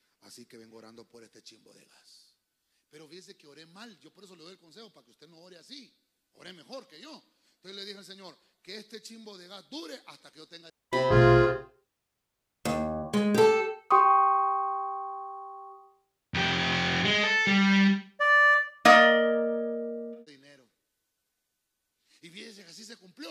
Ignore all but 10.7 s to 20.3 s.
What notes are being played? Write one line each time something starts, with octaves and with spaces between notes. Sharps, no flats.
C3 B5
A#1 B2 A3 F4 G#4
D#2
G#3
G4 A4
G4 G5 C6 C#6 D#6
F2 G4
G#3
A4
G3
D5
A#3 A#4 D5 D#5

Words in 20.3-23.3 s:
dinero. Y fíjense que así se cumplió.